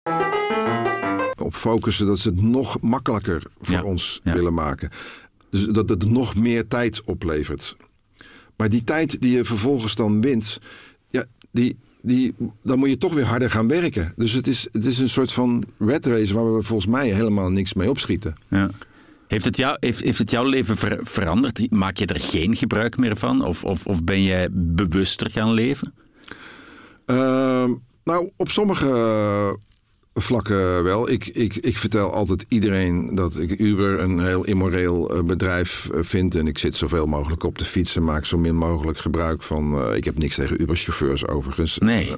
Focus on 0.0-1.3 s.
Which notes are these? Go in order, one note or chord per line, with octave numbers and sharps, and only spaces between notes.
E3
G4
G#4
A3
A#2
G4
G2
C5